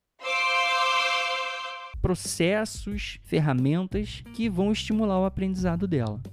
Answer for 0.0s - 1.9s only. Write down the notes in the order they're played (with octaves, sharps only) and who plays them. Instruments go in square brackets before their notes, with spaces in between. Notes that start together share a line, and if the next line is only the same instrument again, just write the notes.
[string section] C5 F5 C6 D6 E6 G6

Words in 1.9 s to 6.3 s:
processos, ferramentas que vão estimular o aprendizado dela.